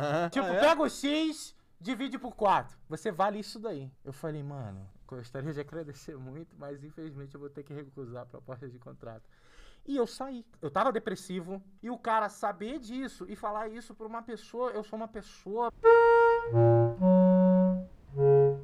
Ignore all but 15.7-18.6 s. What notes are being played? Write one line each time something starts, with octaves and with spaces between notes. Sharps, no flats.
A#4
A#2
F#3
C#3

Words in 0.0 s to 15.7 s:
tipo, é? pega o X, divide por 4. Você vale isso daí. Eu falei, mano, gostaria de agradecer muito, mas infelizmente eu vou ter que recusar a proposta de contrato. E eu saí. Eu tava depressivo. E o cara saber disso e falar isso pra uma pessoa, eu sou uma pessoa,